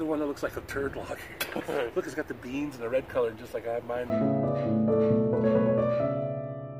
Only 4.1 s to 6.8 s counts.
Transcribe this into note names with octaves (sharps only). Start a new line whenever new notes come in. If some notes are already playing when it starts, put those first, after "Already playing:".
Already playing: A2 B3 E5
C#3
B3 D5
A2
A3 D5
B2
A3 B4
C#5
B2 B4
C#5
B3 D5
C#3 E5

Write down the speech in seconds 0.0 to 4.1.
the one that looks like a turd log. Look, it's got the beans and the red color, just like I mine